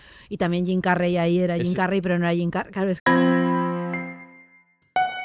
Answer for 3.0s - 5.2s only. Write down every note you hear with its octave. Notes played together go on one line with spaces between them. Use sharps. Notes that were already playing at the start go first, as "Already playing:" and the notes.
F3 C4 B5 G#6 A#6
C7
F#5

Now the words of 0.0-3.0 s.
Y también Jim Carrey ahí era Jim Carrey, pero no era Jim Carrey, claro, es